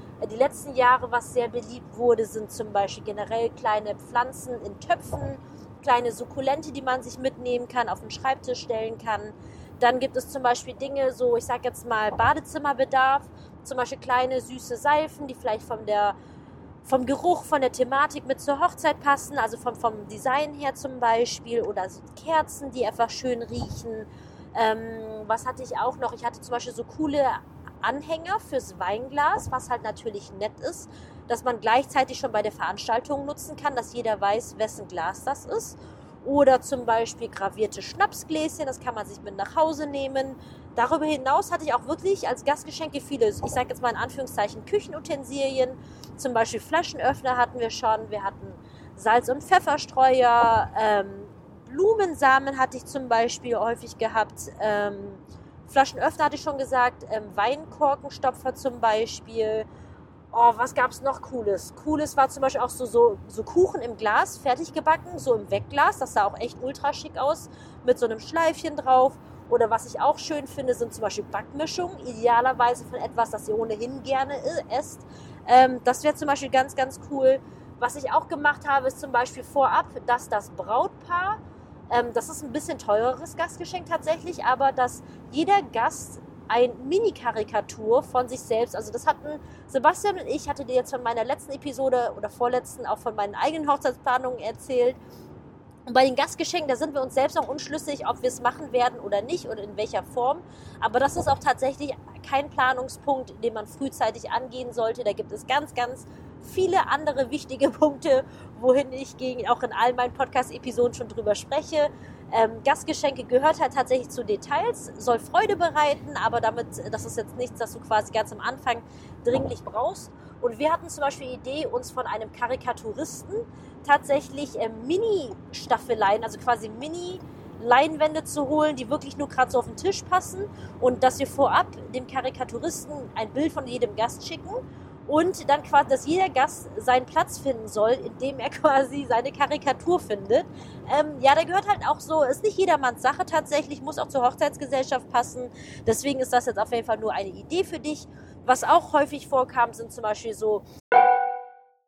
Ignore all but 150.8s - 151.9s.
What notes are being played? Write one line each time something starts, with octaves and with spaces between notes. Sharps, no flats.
B4 F#5 G5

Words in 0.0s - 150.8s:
Die letzten Jahre, was sehr beliebt wurde, sind zum Beispiel generell kleine Pflanzen in Töpfen, kleine Sukkulente, die man sich mitnehmen kann, auf den Schreibtisch stellen kann. Dann gibt es zum Beispiel Dinge, so ich sage jetzt mal Badezimmerbedarf, zum Beispiel kleine süße Seifen, die vielleicht von der, vom Geruch, von der Thematik mit zur Hochzeit passen, also vom, vom Design her zum Beispiel, oder so Kerzen, die einfach schön riechen. Ähm, was hatte ich auch noch? Ich hatte zum Beispiel so coole Anhänger fürs Weinglas, was halt natürlich nett ist, dass man gleichzeitig schon bei der Veranstaltung nutzen kann, dass jeder weiß, wessen Glas das ist. Oder zum Beispiel gravierte Schnapsgläschen, das kann man sich mit nach Hause nehmen. Darüber hinaus hatte ich auch wirklich als Gastgeschenke viele, ich sage jetzt mal in Anführungszeichen, Küchenutensilien. Zum Beispiel Flaschenöffner hatten wir schon. Wir hatten Salz- und Pfefferstreuer. Ähm, Blumensamen hatte ich zum Beispiel häufig gehabt. Ähm, Flaschenöffner hatte ich schon gesagt. Ähm, Weinkorkenstopfer zum Beispiel. Oh, was gab's noch Cooles? Cooles war zum Beispiel auch so, so, so Kuchen im Glas, fertig gebacken, so im Wegglas. Das sah auch echt ultra schick aus, mit so einem Schleifchen drauf. Oder was ich auch schön finde, sind zum Beispiel Backmischungen, idealerweise von etwas, das ihr ohnehin gerne esst. Ähm, das wäre zum Beispiel ganz, ganz cool. Was ich auch gemacht habe, ist zum Beispiel vorab, dass das Brautpaar, ähm, das ist ein bisschen teureres Gastgeschenk tatsächlich, aber dass jeder Gast ein Mini-Karikatur von sich selbst. Also das hatten Sebastian und ich, hatte dir jetzt von meiner letzten Episode oder vorletzten auch von meinen eigenen Hochzeitsplanungen erzählt. Und bei den Gastgeschenken, da sind wir uns selbst auch unschlüssig, ob wir es machen werden oder nicht oder in welcher Form. Aber das ist auch tatsächlich kein Planungspunkt, den man frühzeitig angehen sollte. Da gibt es ganz, ganz viele andere wichtige Punkte, wohin ich gegen, auch in all meinen Podcast-Episoden schon drüber spreche. Ähm, Gastgeschenke gehört halt tatsächlich zu Details, soll Freude bereiten, aber damit, das ist jetzt nichts, das du quasi ganz am Anfang dringlich brauchst. Und wir hatten zum Beispiel die Idee, uns von einem Karikaturisten tatsächlich ähm, Mini-Staffeleien, also quasi Mini- Leinwände zu holen, die wirklich nur gerade so auf den Tisch passen und dass wir vorab dem Karikaturisten ein Bild von jedem Gast schicken und dann quasi, dass jeder Gast seinen Platz finden soll, indem er quasi seine Karikatur findet. Ähm, ja, da gehört halt auch so, ist nicht jedermanns Sache tatsächlich, muss auch zur Hochzeitsgesellschaft passen. Deswegen ist das jetzt auf jeden Fall nur eine Idee für dich. Was auch häufig vorkam, sind zum Beispiel so